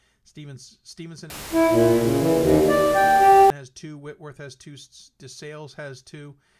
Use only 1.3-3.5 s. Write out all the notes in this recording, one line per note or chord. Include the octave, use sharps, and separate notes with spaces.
E4
A#2
C#3
E3
D#2
D5
G5
G4